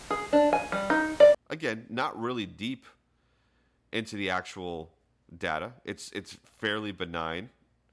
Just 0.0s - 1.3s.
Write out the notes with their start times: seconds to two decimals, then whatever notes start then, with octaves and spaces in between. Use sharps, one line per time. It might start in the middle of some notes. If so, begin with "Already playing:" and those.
0.10 G#4
0.33 D4
0.53 G#5
0.72 G3
0.90 D#4
1.20 D5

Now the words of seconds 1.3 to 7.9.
Again, not really deep into the actual data. It's it's fairly benign.